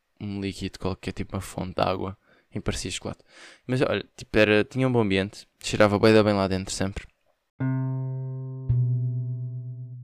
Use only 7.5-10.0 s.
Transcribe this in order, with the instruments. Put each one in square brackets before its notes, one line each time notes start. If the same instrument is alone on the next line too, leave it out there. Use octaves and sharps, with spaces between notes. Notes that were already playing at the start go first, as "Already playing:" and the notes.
[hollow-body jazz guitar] C3
[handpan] B2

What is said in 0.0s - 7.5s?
um, líquido qualquer, tipo uma fonte de água, e parecia chocolate. Mas olha, tipo, era, tinha um bom ambiente, cheirava bem, bem lá dentro sempre,